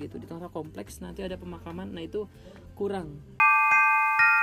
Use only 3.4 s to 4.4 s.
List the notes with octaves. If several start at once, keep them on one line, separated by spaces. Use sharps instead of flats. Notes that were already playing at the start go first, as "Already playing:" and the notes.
Already playing: A5 D6 G6 C7 D#7
A5 D6 G6 C7 D#7
F6 A#6 D#7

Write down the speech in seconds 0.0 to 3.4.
gitu. Di tengah kompleks nanti ada pemakaman. Nah, itu kurang